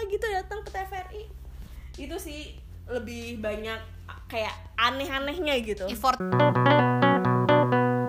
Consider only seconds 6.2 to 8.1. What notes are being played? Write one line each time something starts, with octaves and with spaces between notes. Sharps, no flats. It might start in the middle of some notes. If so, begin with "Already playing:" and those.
Already playing: F#3
B2
D4
B2
C#4
D4
B3
F#3 C#4
B2
B2 D4
B3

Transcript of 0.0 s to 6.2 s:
gitu datang ke TVRI itu sih lebih banyak kayak aneh-anehnya gitu. Effort